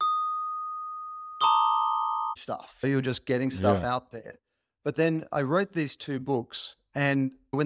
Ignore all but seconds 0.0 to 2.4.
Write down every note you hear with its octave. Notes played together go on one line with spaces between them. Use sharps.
D#6
A5 A#5 C6 D6 D#6 G7